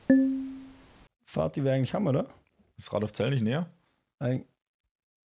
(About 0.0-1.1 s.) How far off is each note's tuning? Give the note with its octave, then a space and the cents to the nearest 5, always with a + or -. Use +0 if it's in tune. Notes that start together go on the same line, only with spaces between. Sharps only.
C4 +30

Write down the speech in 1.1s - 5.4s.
die wir eigentlich haben, oder? Ist Radolfzell nicht näher? Eig